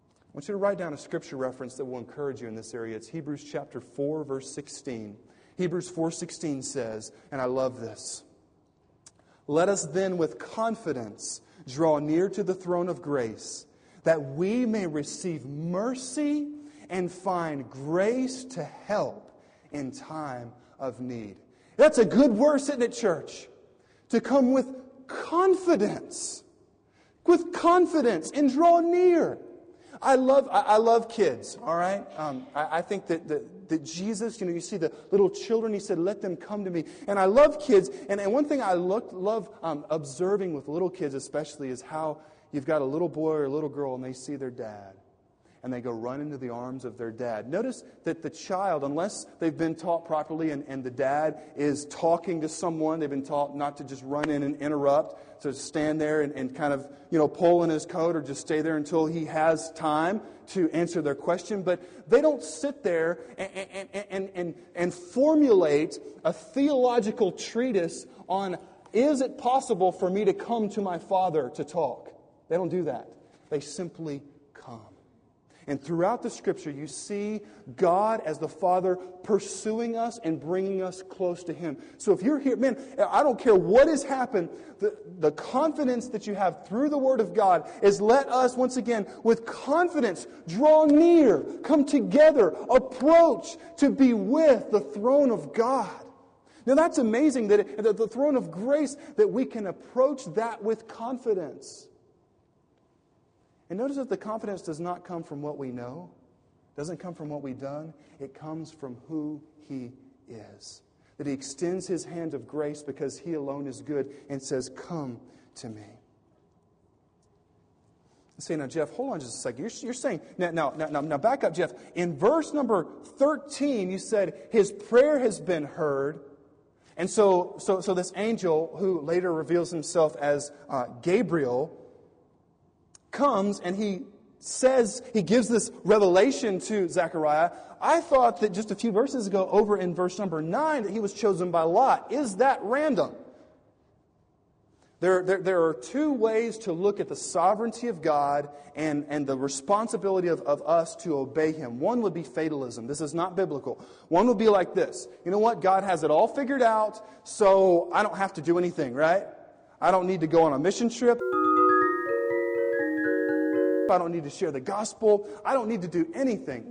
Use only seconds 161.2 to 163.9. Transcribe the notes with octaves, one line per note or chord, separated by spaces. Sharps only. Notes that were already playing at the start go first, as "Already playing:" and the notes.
Already playing: F#4 B4 F6
D#4 D#6
D#6
F#4 B4 D#6
G#6
F4 A#6
A#4 C#5
F4 B6
A#4 C#5
G#6
D#4 A#6
G#6
F#4 A#4 C#5 F#6
D#4 F#6
F#4 A#4 C#5